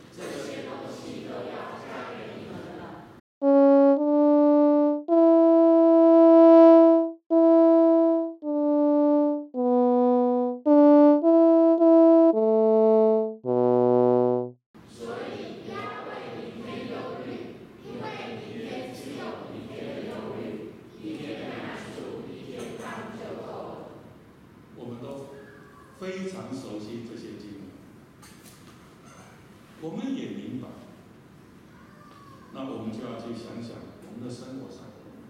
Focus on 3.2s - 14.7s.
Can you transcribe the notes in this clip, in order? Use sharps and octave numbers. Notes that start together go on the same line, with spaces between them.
C#4
D4
E4
E4
D4
B3
D4
E4
E4
A3
B2